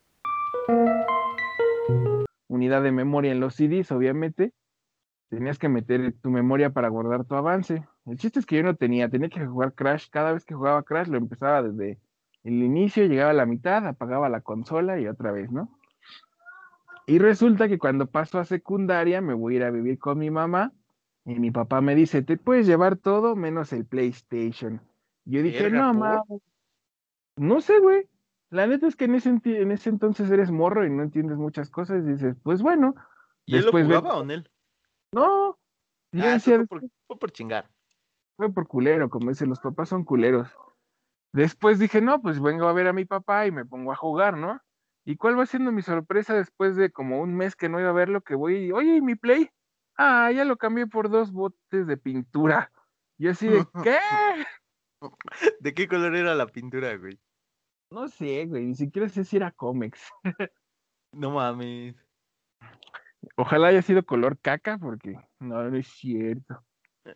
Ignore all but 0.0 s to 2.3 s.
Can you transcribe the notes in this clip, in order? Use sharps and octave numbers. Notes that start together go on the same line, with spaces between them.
D6
B4
A#3
E5
C6
B6
A#4
B2
G#4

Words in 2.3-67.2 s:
unidad de memoria en los CDs, obviamente, tenías que meter tu memoria para guardar tu avance. El chiste es que yo no tenía, tenía que jugar Crash. Cada vez que jugaba Crash lo empezaba desde el inicio, llegaba a la mitad, apagaba la consola y otra vez, ¿no? Y resulta que cuando paso a secundaria me voy a ir a vivir con mi mamá y mi papá me dice, te puedes llevar todo menos el PlayStation. Yo dije, no, mames. No sé, güey. La neta es que en ese, en ese entonces eres morro y no entiendes muchas cosas y dices, pues bueno. ¿Y él lo jugaba o él? No. Ah, fue, por, fue por chingar. fue por culero, como dicen, los papás son culeros. Después dije, no, pues vengo a ver a mi papá y me pongo a jugar, ¿no? ¿Y cuál va siendo mi sorpresa después de como un mes que no iba a verlo? Que voy, y, oye, ¿y mi play? Ah, ya lo cambié por dos botes de pintura. Y así de, ¿qué? ¿De qué color era la pintura, güey? No sé, güey, ni siquiera sé si era cómics. No mames. Ojalá haya sido color caca, porque no, no es cierto.